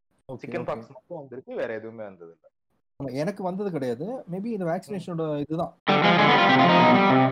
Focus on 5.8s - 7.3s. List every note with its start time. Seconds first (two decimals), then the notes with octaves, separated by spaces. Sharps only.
5.89 D3 G3
6.04 F3 G#3
6.19 D3 G#3
6.28 B3
6.34 G3 F4
6.49 C3 G4
6.59 F4
6.64 F3 D#4
6.79 B2
6.94 G3
7.10 C3